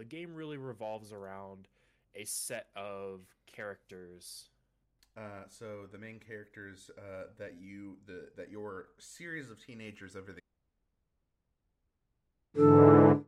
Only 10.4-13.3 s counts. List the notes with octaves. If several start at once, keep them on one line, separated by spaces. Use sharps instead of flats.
G#2 D3 E3 D4 A4